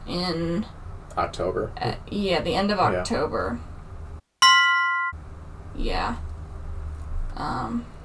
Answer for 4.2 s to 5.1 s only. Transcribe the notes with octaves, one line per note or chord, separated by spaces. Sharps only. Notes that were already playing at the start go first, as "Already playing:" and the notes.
C6 F6 B6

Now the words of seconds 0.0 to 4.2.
in October. uh, yeah the end of October.